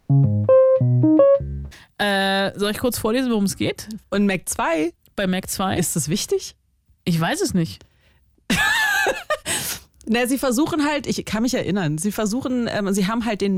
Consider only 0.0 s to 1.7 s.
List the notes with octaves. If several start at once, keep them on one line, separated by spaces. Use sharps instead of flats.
C#3
G#2
C5
B2
D#4
C#5
C#2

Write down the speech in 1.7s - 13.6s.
Äh, soll ich kurz vorlesen, worum es geht? Und Meg 2, Bei Mac 2? ist das wichtig? ich weiß es nicht. Na, sie versuchen halt, ich kann mich erinnern, sie versuchen, ähm, sie haben halt den